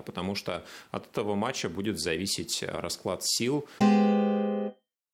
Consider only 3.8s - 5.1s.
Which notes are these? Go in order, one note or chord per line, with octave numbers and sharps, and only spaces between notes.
G#3 B3 G4 C5